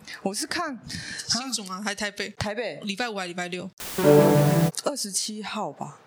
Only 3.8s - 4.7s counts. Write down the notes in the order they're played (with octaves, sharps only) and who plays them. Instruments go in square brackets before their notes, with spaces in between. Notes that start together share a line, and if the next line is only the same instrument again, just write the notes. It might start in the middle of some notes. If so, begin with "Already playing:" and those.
[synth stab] F#3
[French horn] D3 [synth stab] G3
[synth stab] E3
D3
E3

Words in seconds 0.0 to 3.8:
我是看新竹吗？还是台北？台北，礼拜五还是礼拜六？